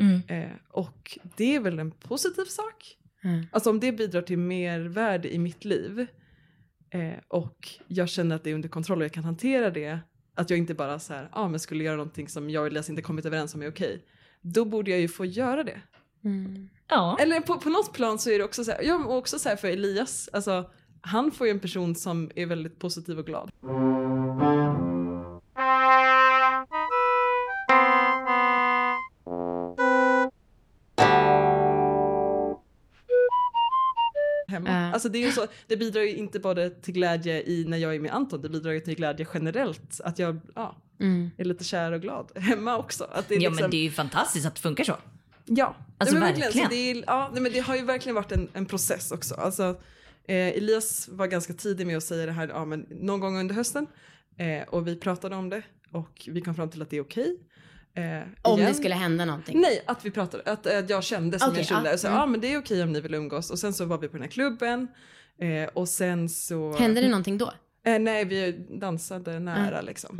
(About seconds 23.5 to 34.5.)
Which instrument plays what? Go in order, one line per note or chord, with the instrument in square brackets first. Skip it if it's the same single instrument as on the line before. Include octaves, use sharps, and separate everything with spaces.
[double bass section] C3
D3
F2
[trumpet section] C4
[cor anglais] D#4 [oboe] B5
[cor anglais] B4 [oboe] E6
[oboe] G5
[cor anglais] B3 [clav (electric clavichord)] C4 [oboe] C6
[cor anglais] B3 [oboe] C6
[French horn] F2
[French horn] C4 [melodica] B4
[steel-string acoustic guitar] D2 D3 G3
[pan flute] B4
B5
A#5
C6
A#5
D5